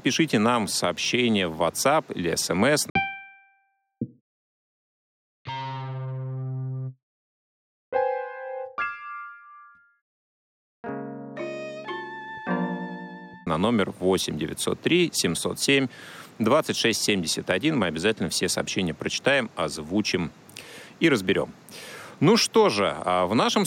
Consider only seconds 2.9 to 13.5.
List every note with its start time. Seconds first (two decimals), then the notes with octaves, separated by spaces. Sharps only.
2.95 G5
5.47 C3 A#5
7.93 B4 C5 G5 G#5
8.78 D6 F6 G#6 C7 E7
10.84 C#3 G#3 A#3
11.37 F4 D5 D#5
11.88 F4 F#4 A5 C6
12.47 F3 F#3 B3 D4 F4 A#4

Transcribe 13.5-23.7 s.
на номер 8 903 707 2671. Мы обязательно все сообщения прочитаем, озвучим и разберем. Ну что же, а в нашем